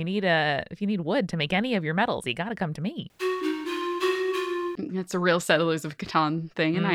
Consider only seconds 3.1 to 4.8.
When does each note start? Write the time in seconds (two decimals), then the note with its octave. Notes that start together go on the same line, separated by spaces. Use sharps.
3.20 F#4
3.43 D#4
3.65 F4
4.00 F#4
4.33 F4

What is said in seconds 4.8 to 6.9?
It's a real settlers of Catan thing, and mm-hmm.